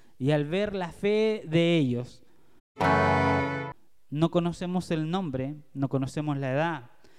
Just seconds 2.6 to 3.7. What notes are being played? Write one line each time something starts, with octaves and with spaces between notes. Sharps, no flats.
F#2 C#3 E3 A3 C#4 A4 B4